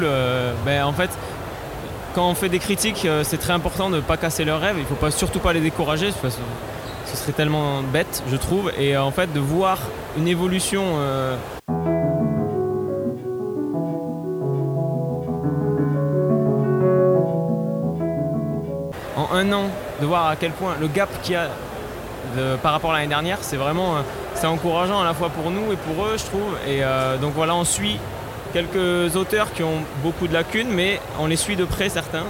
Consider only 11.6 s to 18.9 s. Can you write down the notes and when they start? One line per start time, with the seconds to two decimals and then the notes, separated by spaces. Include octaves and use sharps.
11.68 E2
11.86 E4
12.02 D3
12.20 A3
12.36 G#2
12.53 F#4
12.70 G#3
12.88 C#4
13.05 B2
13.22 F#4
13.39 G#3
13.56 D4
13.73 E3
13.91 E3
14.07 B3
14.24 F#4
14.41 C#3
14.58 E4
14.75 E3
14.93 B3
15.09 E2
15.27 E2
15.44 D3
15.61 G#3
15.78 D3
15.94 C#4
16.12 F#3
16.30 A3
16.46 C#3
16.63 F#4
16.81 F#3
16.98 C#4
17.14 E3
17.31 E3
17.49 A3
17.66 C#4
17.82 E2
18.00 E4
18.16 D3
18.34 A3
18.50 E2
18.68 C#4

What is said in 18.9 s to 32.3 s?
en un an, de voir à quel point le gap qu'il y a de- par rapport à l'année dernière, c'est vraiment euh, c'est encourageant à la fois pour nous et pour eux, je trouve. Et euh, donc voilà, on suit quelques auteurs qui ont beaucoup de lacunes, mais on les suit de près certains.